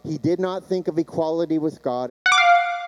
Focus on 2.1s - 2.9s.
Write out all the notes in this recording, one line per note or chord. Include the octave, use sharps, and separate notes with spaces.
F#5
D6
F5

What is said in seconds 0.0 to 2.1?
he did not think of equality with God